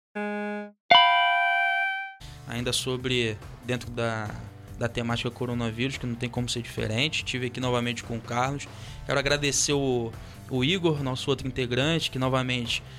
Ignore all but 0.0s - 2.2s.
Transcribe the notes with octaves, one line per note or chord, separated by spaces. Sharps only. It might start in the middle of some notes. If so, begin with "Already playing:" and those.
G#3
F5 G5 B5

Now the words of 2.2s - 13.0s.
ainda sobre dentro da, da temática coronavírus, que não tem como ser diferente. Estive aqui novamente com o Carlos. Quero agradecer o, o Igor, nosso outro integrante, que novamente